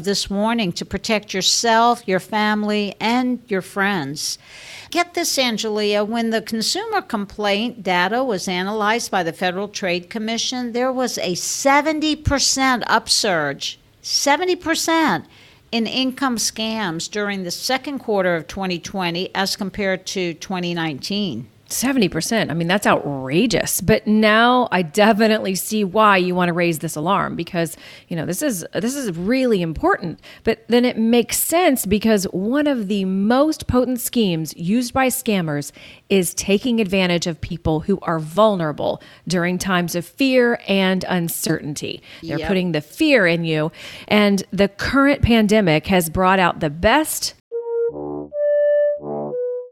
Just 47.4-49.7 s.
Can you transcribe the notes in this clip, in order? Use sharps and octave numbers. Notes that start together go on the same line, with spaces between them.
A#4
D2
D5
D2
B4